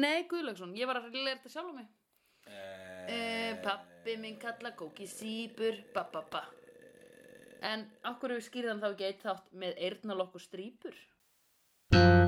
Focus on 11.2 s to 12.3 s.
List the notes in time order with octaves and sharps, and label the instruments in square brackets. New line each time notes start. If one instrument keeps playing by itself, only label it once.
[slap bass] F#2 [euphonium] F3